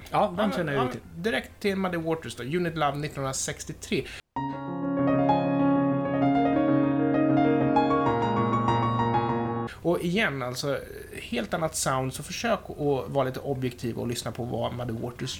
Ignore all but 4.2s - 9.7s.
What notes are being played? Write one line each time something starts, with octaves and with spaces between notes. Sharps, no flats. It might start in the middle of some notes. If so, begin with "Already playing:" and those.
C#3 A#5
C#4
F3
C#4
C#3 C#5
D#5
C#3
F5
F3 G#5
C#4
C#4
C#3
C#3
C#3 C#5
D#5
C#3 F5
A#3 F5
D#5
D#4 C#5
C#3
D#4
A#3
D#4 D#5
C#3
F5
A#3
C#3 D#5
A#3 G#5
A#3 C#6
A#2 A#5
G#3 A#5
A#2 C#6
A#2 C#6
A#2 A#5
A#2 C#6
A#2 A#5
A#2 G#5
A#2 A#5
A#2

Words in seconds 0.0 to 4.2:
Ja, den känner jag ju till. Direkt till Muddy Waters då, Unit Love 1963.